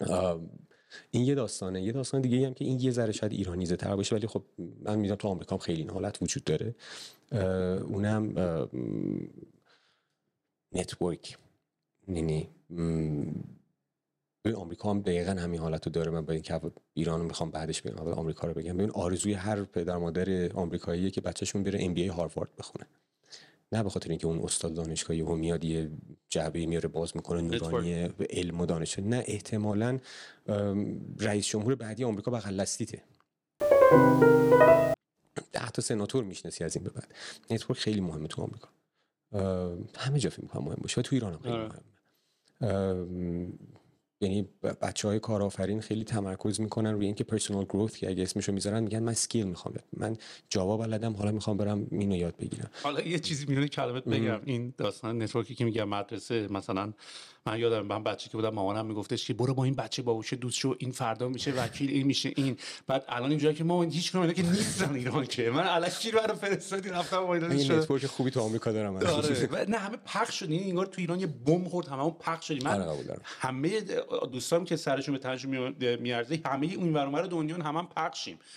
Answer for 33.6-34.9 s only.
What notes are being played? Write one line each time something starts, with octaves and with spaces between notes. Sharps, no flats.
D5
C#5
C5
C3 D#3 B4
A#4
B4
D#5
E5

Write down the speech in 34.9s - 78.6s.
ده تا سناتور می‌شناسی از این به بعد. network خیلی مهمه تو آمریکا. همه جا فکر مهم باشه و تو ایران هم خیلی آره. مهمه. یعنی بچه های کارآفرین خیلی تمرکز می‌کنن روی اینکه personal growth که اگه اسمشو می‌ذارن میگن من skill می‌خوام. من جاوا بلدم حالا می‌خوام برم اینو یاد بگیرم. حالا یه چیزی میون کلامت بگم. این داستان network ی که میگم مدرسه مثلا من یادم من بچه که بودم مامانم میگفتش که برو با این بچه باهوش دوست شو این فردا میشه وکیل این میشه این. بعد الان اینجوری که ما هیچ کدوم که نیستن ایران که. من الکی رو برای فرستادی؟ رفتم با اینا این network خوبی تو آمریکا دارم آره. نه همه پخش شد این انگار تو ایران یه بمب خورد هممون پخش شدیم. من آره، همه دوستام که سرشون به تنشون میارزه همه اون ور دنیا هم هم پخشیم.